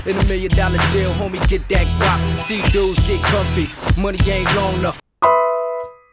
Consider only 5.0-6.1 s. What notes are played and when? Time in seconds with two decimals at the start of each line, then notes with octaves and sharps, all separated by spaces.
5.22 B4 E5 B5 C6 D#6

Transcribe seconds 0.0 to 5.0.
In a million dollar deal, homie, get that guap. See dudes get comfy, money ain't long enough.